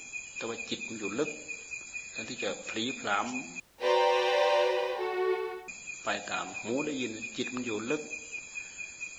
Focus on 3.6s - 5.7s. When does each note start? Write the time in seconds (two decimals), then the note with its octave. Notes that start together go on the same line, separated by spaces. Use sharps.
3.82 F#4 B4 C5 D5 G5 A#5
4.96 F#4 A4